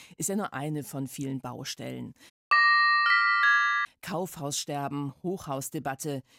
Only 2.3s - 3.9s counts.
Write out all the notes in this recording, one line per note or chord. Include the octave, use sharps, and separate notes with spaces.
D6 A#6
F6 B6
G#6